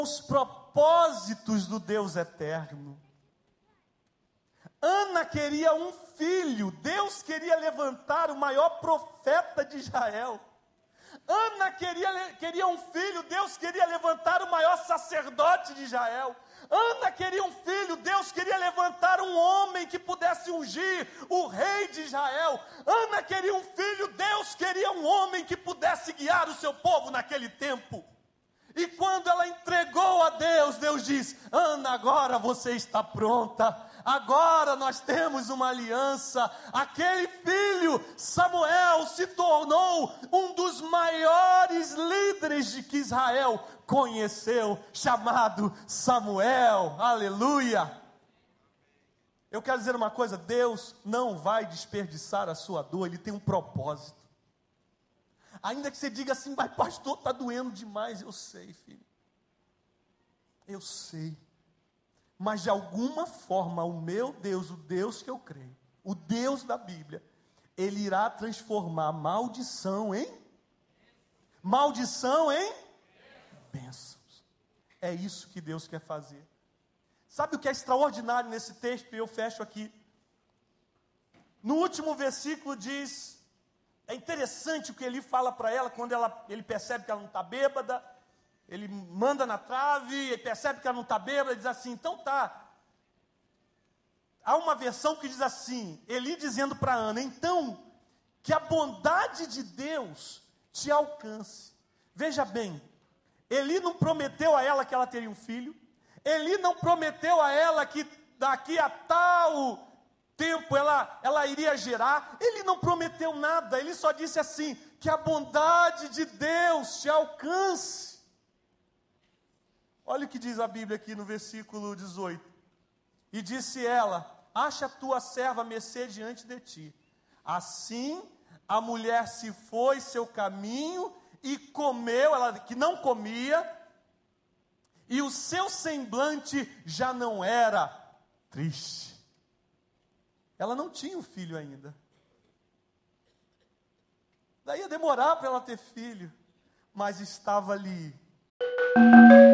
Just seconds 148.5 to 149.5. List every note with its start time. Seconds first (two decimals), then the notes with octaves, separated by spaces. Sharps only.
148.61 B4
148.78 B4
148.96 A#3
149.13 A#3
149.30 C#5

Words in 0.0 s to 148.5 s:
os propósitos do Deus eterno. Ana queria um filho, Deus queria levantar o maior profeta de Israel. Ana queria, queria um filho, Deus queria levantar o maior sacerdote de Israel. Ana queria um filho, Deus queria levantar um homem que pudesse ungir o rei de Israel. Ana queria um filho, Deus queria um homem que pudesse guiar o seu povo naquele tempo. E quando ela entregou a Deus, Deus diz: Ana, agora você está pronta agora nós temos uma aliança. Aquele filho, Samuel, se tornou um dos maiores líderes de que Israel conheceu, chamado Samuel. Aleluia! Eu quero dizer uma coisa: Deus não vai desperdiçar a sua dor, Ele tem um propósito. Ainda que você diga assim, mas pastor, está doendo demais. Eu sei, filho. Eu sei. Mas de alguma forma, o meu Deus, o Deus que eu creio, o Deus da Bíblia, ele irá transformar maldição em maldição em bênçãos. É isso que Deus quer fazer. Sabe o que é extraordinário nesse texto? E eu fecho aqui. No último versículo diz: é interessante o que ele fala para ela quando ela, ele percebe que ela não está bêbada. Ele manda na trave, ele percebe que ela não está bêbada, ele diz assim: então tá. Há uma versão que diz assim: Eli dizendo para Ana, então, que a bondade de Deus te alcance. Veja bem, Eli não prometeu a ela que ela teria um filho, Eli não prometeu a ela que daqui a tal tempo ela, ela iria gerar, ele não prometeu nada, ele só disse assim: que a bondade de Deus te alcance. Olha o que diz a Bíblia aqui no versículo 18: E disse ela: Acha a tua serva mercê diante de ti. Assim a mulher se foi seu caminho e comeu, ela que não comia, e o seu semblante já não era triste. Ela não tinha um filho ainda. Daí ia demorar para ela ter filho, mas estava ali